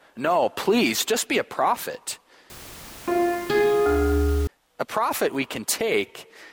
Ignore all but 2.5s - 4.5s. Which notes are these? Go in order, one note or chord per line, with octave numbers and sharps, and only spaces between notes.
F4
G#4
D2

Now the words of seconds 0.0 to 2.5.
no, please, just be a prophet.